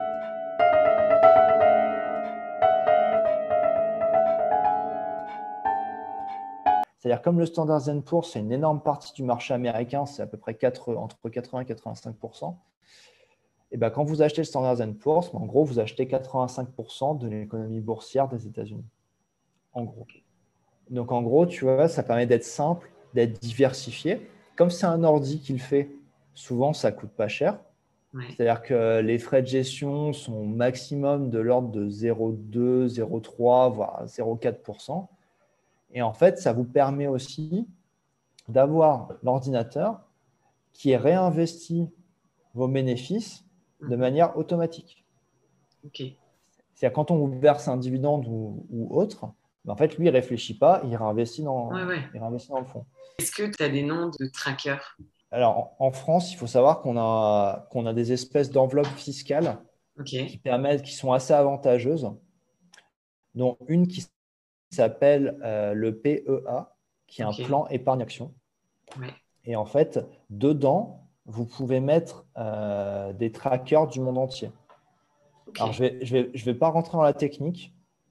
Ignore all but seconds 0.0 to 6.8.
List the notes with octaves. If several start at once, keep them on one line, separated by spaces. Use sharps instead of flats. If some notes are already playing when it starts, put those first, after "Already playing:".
Already playing: E5 F#5
D#5 F5
D#5 F5
E5
D#5
E5
E5 F#5
E5 F#5
E5
D#5 F5
E5 F#5
D#5 F5
E5
D#5
D#5 F5
E5
E5
E5
E5 F#5
E5
D#5 F5
F#5 G#5
F#5 G#5
G5 A5
F#5 G#5